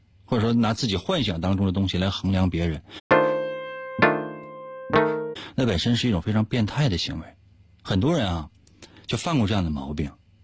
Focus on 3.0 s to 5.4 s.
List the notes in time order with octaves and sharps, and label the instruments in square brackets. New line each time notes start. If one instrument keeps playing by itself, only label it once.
[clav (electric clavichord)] D#3 A3 D4 F4 [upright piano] C5
[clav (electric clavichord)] D#3 A3 D4 F4
[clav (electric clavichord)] D#3 A3 D#4 [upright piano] A#4